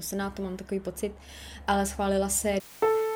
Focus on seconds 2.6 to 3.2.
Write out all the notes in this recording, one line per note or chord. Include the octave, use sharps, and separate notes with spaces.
A4